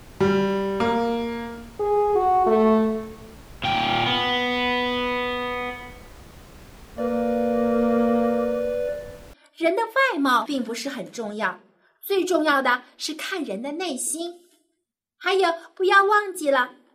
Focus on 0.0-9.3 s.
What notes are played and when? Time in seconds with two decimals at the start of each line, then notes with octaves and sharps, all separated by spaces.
0.20 G3
0.80 A#3
1.79 G#4
2.15 F#4
2.46 A3
3.64 A#2 G5
4.06 B3
6.98 A#3 B4 D5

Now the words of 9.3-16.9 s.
人的外貌并不是很重要，最重要的是看人的内心。还有，不要忘记了，